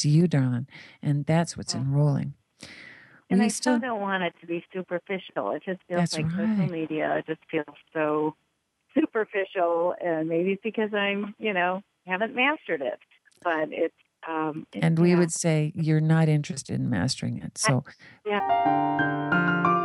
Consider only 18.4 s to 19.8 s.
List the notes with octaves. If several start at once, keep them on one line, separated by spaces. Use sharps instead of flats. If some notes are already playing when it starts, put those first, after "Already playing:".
Already playing: G4 G5 A#5
F5
D3 G5
D3 G6
F3 F6
F6
F4 D6